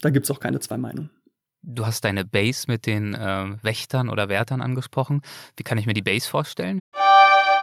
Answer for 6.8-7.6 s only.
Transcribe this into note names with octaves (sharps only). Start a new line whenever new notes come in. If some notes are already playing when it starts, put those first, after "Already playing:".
D5 G5